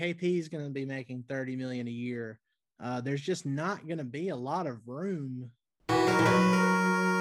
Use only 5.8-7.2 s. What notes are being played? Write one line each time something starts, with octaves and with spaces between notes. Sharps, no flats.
E3 F#4
F#3 A#4
E3
F#3 B4
A#4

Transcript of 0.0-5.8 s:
KP is going to be making thirty million a year. Uh, there's just not going to be a lot of room,